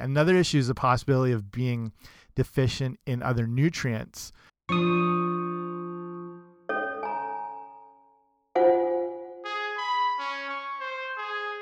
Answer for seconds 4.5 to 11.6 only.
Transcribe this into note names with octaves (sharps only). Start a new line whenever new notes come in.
F3 D4 C#6 D#6
C#4 A4 C#5
G#5 A#5
F4 C5 F#5 G#5
G#4
B5
C#4
C#6
C5
G#4